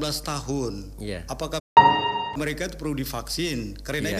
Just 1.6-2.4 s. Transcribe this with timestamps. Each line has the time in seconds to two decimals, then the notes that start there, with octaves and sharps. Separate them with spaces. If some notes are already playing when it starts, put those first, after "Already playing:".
1.77 A#5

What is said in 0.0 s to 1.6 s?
tahun, yeah. apakah